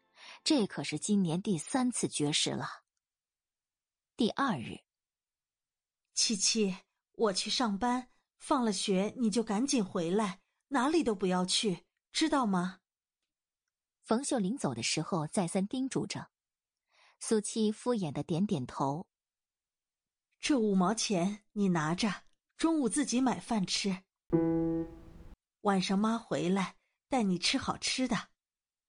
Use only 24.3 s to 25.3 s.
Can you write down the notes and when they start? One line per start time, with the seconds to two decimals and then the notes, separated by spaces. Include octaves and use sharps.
24.33 E3